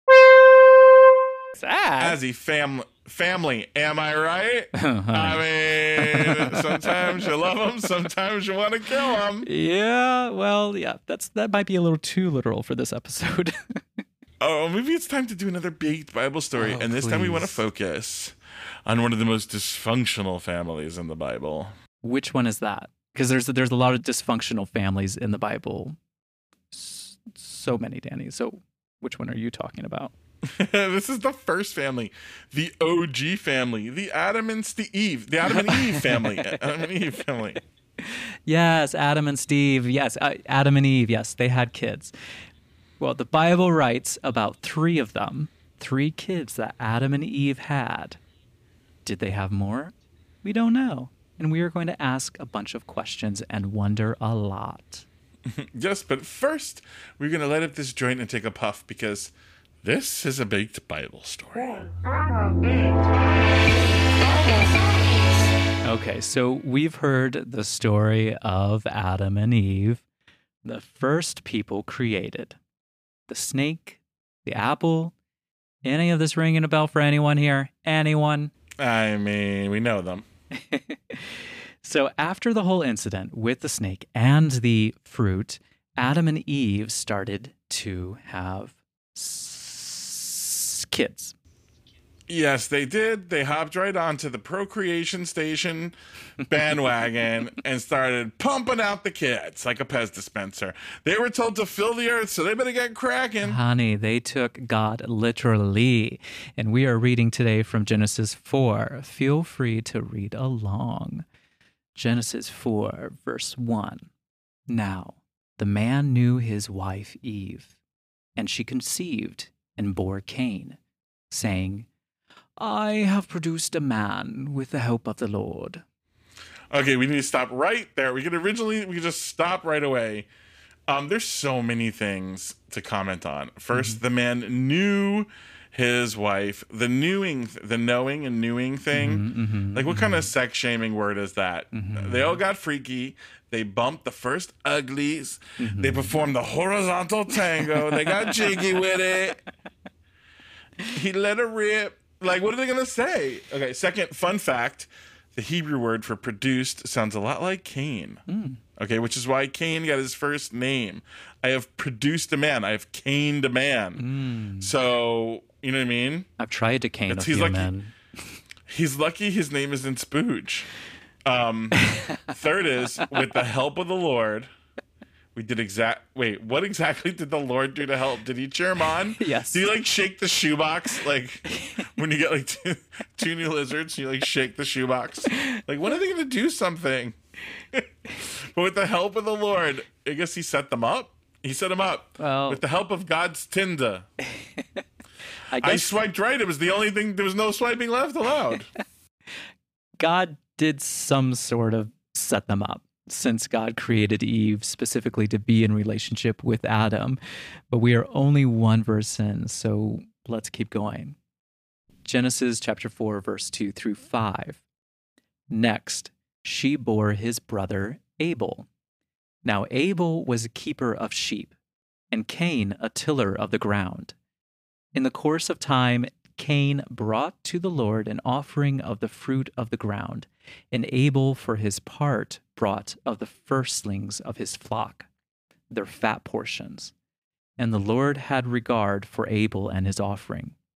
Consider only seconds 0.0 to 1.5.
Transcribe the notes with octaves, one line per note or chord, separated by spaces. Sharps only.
C5